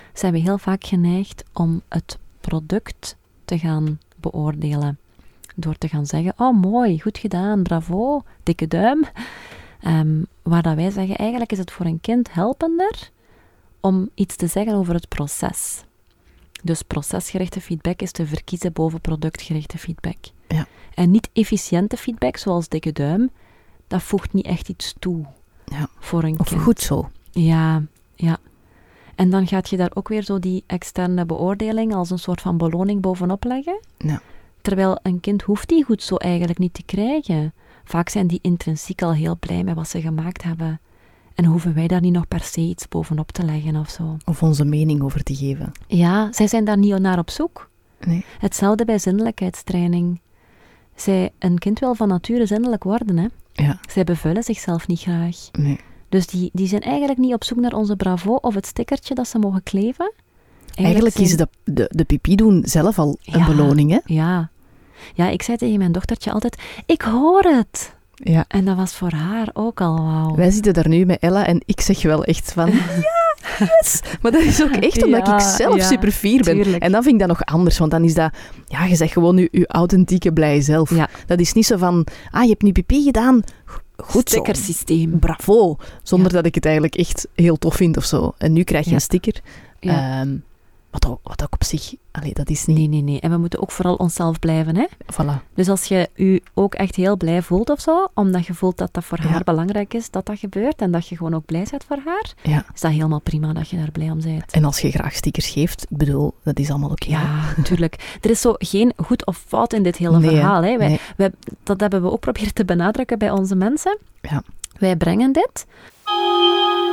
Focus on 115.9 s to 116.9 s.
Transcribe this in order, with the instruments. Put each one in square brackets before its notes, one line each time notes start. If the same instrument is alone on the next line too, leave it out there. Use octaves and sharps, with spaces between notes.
[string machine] F4 G4 [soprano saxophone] G#5 [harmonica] D#6 [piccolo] G7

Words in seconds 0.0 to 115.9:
zijn we heel vaak geneigd om het product te gaan beoordelen. Door te gaan zeggen, oh mooi, goed gedaan, bravo, dikke duim. Ehm, waar dat wij zeggen, eigenlijk is het voor een kind helpender om iets te zeggen over het proces. Dus procesgerichte feedback is te verkiezen boven productgerichte feedback. Ja. En niet efficiënte feedback, zoals dikke duim, dat voegt niet echt iets toe Ja. voor een Of kind. goed zo. Ja, ja. En dan gaat je daar ook weer zo die externe beoordeling als een soort van beloning bovenop leggen. Ja. Terwijl een kind hoeft die goed zo eigenlijk niet te krijgen. Vaak zijn die intrinsiek al heel blij met wat ze gemaakt hebben. En hoeven wij daar niet nog per se iets bovenop te leggen of zo. Of onze mening over te geven. Ja, zij zijn daar niet naar op zoek. Nee. Hetzelfde bij zinnelijkheidstraining. Zij, een kind wil van nature zinnelijk worden, hè. Ja, Zij bevuilen zichzelf niet graag. nee. Dus die, die zijn eigenlijk niet op zoek naar onze bravo of het stickertje dat ze mogen kleven. Eigenlijk is de, de, de pipi doen zelf al een beloning, hè? Ja. Ja, ik zei tegen mijn dochtertje altijd, ik hoor het. Ja. En dat was voor haar ook al wauw. Wij zitten daar nu met Ella en ik zeg wel echt van... Ja, yes! Maar dat is ook echt omdat Ja, ik zelf ja, super fier ben. tuurlijk. En dan vind ik dat nog anders, want dan is dat... Ja, je zegt gewoon je, je authentieke blij zelf. Ja. Dat is niet zo van... Ah, je hebt nu pipi gedaan. Goed zo. Stickersysteem. Bravo. Zonder dat ik het eigenlijk echt heel tof vind of zo. En nu krijg je een sticker. Ja. Wat, ook, wat ook op zich... Allee, dat is niet... Nee, nee, nee. En we moeten ook vooral onszelf blijven, hè. Voilà. Dus als je je ook echt heel blij voelt of zo, omdat je voelt dat dat voor Ja. haar belangrijk is, dat dat gebeurt, en dat je gewoon ook blij bent voor haar, Ja. is dat helemaal prima dat je daar blij om bent. En als je graag stickers geeft, ik bedoel, dat is allemaal oké. Ja, natuurlijk. Er is zo geen goed of fout in dit hele Nee, verhaal. Hè. Wij, Nee. wij- dat hebben we ook proberen te benadrukken bij onze mensen. Ja. Wij brengen dit.